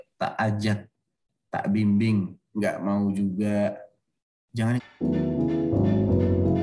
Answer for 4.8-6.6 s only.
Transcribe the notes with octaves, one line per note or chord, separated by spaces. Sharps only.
E2 D#3 F#3 A3
C#3 E3 B3 E4 G#4
G#1 G#2 F#3 C#4
F#1 F#2 E3 B3
C#3 F#3 C#4 E4 G#4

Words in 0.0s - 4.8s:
tak ajak, tak bimbing, nggak mau juga. Jangan